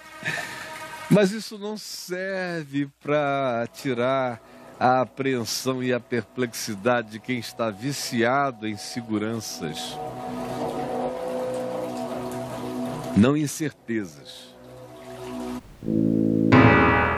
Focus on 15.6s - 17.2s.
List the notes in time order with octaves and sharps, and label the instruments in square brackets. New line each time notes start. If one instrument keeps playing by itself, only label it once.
[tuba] A1
[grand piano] E1 B1